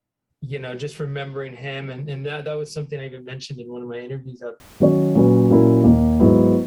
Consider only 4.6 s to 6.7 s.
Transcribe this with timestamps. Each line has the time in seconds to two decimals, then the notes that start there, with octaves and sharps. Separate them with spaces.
4.80 D#3 F#3 C#4 F#4 C#5
5.15 A#2 F#3 C#4 F#4 B4
5.50 A#2 F#3 C#4 E4 A#4
5.84 D#2 D#3 A#3
6.20 G#2 F#3 B3 E4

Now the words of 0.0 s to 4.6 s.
you know, just remembering him. And, and that, that was something I even mentioned in one of my interviews out